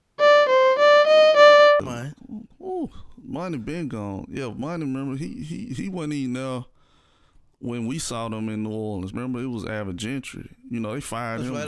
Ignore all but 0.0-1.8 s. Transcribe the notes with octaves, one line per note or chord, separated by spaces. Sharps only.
D5
C5
D5
D#5
D5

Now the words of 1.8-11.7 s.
mind. Ooh, money been gone. Yeah, money. Remember he he he wasn't even there when we saw them in New Orleans. Remember it was Alvin Gentry. You know they fired That's him right.